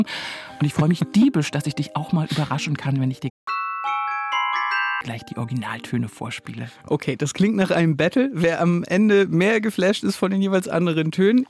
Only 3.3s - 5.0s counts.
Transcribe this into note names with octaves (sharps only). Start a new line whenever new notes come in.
C#6 E6 F#6 B6 E7
G#5 C#6 E6 C#7 D7
G#6 D7
B5 C6 C7 F#7
D6 G#6 A6 B6 C#7
G6 B6 E7 F7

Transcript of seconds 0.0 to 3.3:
Und ich freue mich diebisch, dass ich dich auch mal überraschen kann, wenn ich dir